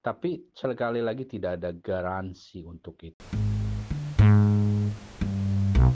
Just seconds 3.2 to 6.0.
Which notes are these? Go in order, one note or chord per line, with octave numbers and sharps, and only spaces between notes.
G#1
D3
G#2
G2
B1